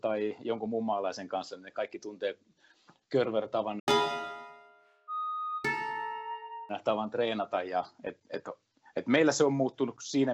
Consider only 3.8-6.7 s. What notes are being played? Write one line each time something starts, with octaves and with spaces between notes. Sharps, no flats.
G#4 D#5 F5 B5
D#6
A4 A#5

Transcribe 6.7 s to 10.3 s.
ja tavan treenata. Ja et, et, et meillä se on muuttunut siinä